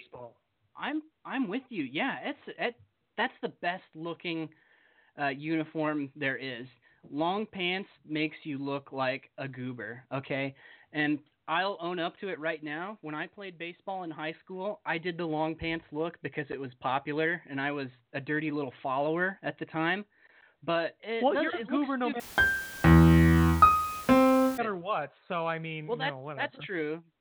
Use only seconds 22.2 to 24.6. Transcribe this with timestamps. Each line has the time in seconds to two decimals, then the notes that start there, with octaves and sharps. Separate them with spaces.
22.38 G6
22.84 E2
23.62 D#6
24.09 C4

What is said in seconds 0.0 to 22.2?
in baseball. I'm I'm with you. Yeah, it's it, that's the best looking uh, uniform there is. Long pants makes you look like a goober, okay? And I'll own up to it right now. When I played baseball in high school, I did the long pants look because it was popular and I was a dirty little follower at the time. But it Well, you're a goober no stupid.